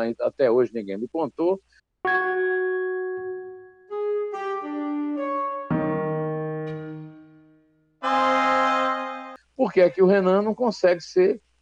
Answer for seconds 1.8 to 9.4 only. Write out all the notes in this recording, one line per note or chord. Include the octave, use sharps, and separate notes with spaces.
F#4 G#6
G#4
G4
D4
C#5
D#3
C4 C5 D#5 F5 G#5